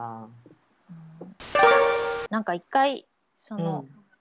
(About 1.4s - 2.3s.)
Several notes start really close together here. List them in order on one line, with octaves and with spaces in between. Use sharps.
D5 G5 A#4 D6 C#5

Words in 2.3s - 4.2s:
なんか一回その、